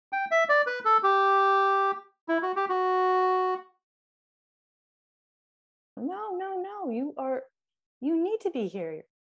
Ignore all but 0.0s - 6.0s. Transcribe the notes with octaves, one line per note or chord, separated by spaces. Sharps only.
G5
E5
D5
B4
A4
G4
E4
F#4
G4
F#4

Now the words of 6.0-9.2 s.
No no no you are you need to be here.